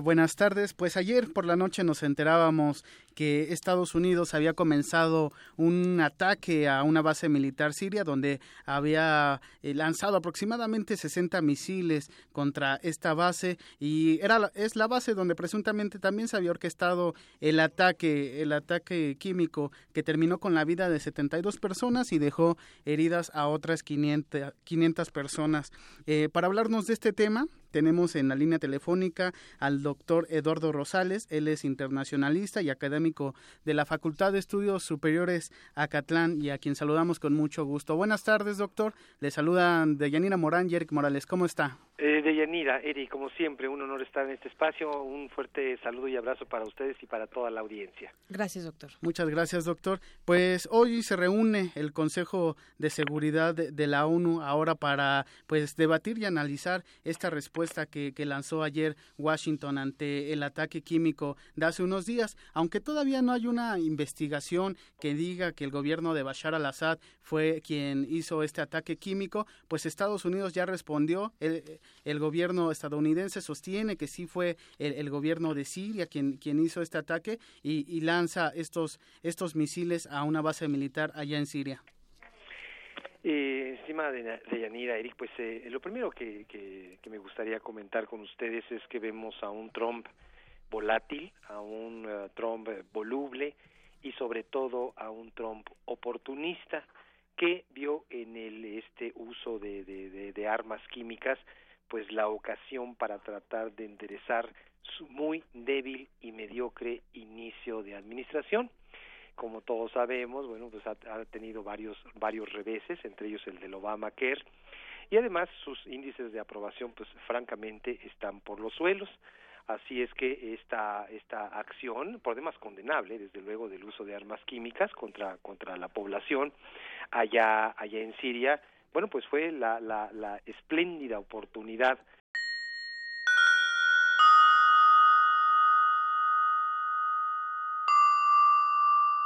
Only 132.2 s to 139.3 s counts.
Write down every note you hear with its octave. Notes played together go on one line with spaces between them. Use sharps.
A#6
F#6
F6
F#6
D#6
D6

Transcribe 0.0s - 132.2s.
Buenas tardes. Pues ayer por la noche nos enterábamos que Estados Unidos había comenzado un ataque a una base militar siria donde había eh, lanzado aproximadamente 60 misiles contra esta base y era es la base donde presuntamente también se había orquestado el ataque el ataque químico que terminó con la vida de 72 personas y dejó heridas a otras 500 500, personas. Eh, para hablarnos de este tema, tenemos en la línea telefónica al doctor Eduardo Rosales, él es internacionalista y académico de la Facultad de Estudios Superiores Acatlán y a quien saludamos con mucho gusto. Buenas tardes, doctor. Le saludan Deyanira Morán y Eric Morales. ¿Cómo está? Eh, Deyanira, Eric, como siempre, un honor estar en este espacio. Un fuerte saludo y abrazo para ustedes y para toda la audiencia. Gracias, doctor. Muchas gracias, doctor. Pues hoy se reúne el Consejo de Seguridad de, la ONU ahora para pues debatir y analizar esta respuesta que, que lanzó ayer Washington ante el ataque químico de hace unos días. Aunque todavía no hay una investigación que diga que el gobierno de Bashar al-Assad fue quien hizo este ataque químico, pues Estados Unidos ya respondió. El, el gobierno estadounidense sostiene que sí fue el, gobierno de Siria quien, quien hizo este ataque y, lanza estos, estos misiles a una base militar allá en Siria. Eh, estimada de, Yanira, Eric, pues eh, lo primero que, que, me gustaría comentar con ustedes es que vemos a un Trump volátil, a un eh, Trump voluble y sobre todo a un Trump oportunista que vio en el este uso de armas químicas pues la ocasión para tratar de enderezar su muy débil y mediocre inicio de administración. Como todos sabemos, bueno, pues ha, tenido varios varios reveses, entre ellos el del Obamacare, y además sus índices de aprobación, pues francamente están por los suelos. Así es que esta, esta acción, por demás condenable, desde luego, del uso de armas químicas contra, contra la población allá, allá en Siria, bueno, pues fue la, la, la espléndida oportunidad